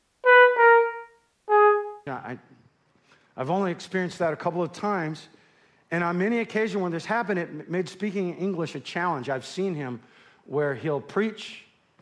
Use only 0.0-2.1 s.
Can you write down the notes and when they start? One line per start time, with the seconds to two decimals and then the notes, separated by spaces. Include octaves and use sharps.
0.25 B4
0.57 A#4
1.49 G#4